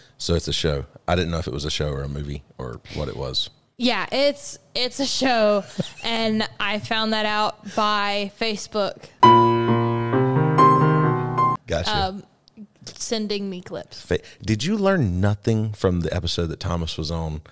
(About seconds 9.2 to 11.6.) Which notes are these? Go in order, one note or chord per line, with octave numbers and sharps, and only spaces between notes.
A#2 B5
A#2
C3
D#3
C3 C6
D#3
B2
C6